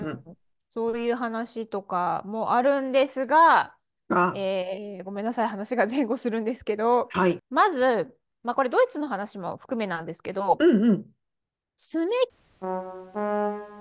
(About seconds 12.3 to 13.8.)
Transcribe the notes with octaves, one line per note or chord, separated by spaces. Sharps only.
F#3
G#3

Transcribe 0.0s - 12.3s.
うんそういう話とかもあるんですが、あ、えーごめんなさい、話が前後するんですけど、はい。まず、まあ、これドイツの話も含めなんですけど、うんうん。爪